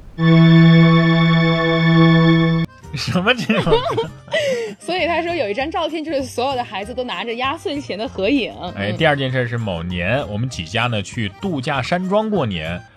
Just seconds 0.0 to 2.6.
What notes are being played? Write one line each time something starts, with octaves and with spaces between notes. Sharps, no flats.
E3 C#6 A6